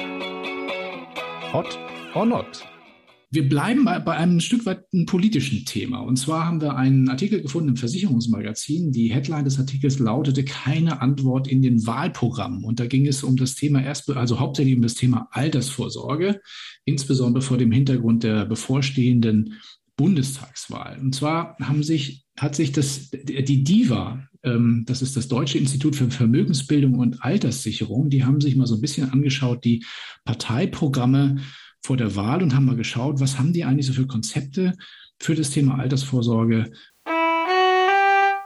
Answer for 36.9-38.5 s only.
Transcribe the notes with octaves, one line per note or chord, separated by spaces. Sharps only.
E4
F#4
G4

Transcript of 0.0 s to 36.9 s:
Hot or not? Wir bleiben bei, bei einem Stück weit einem politischen Thema. Und zwar haben wir einen Artikel gefunden im Versicherungsmagazin. Die Headline des Artikels lautete keine Antwort in den Wahlprogrammen. Und da ging es um das Thema erst, also hauptsächlich um das Thema Altersvorsorge, insbesondere vor dem Hintergrund der bevorstehenden Bundestagswahl. Und zwar haben sich, hat sich das, die DIVA, ähm, das ist das Deutsche Institut für Vermögensbildung und Alterssicherung, die haben sich mal so ein bisschen angeschaut, die Parteiprogramme vor der Wahl und haben mal geschaut, was haben die eigentlich so für Konzepte für das Thema Altersvorsorge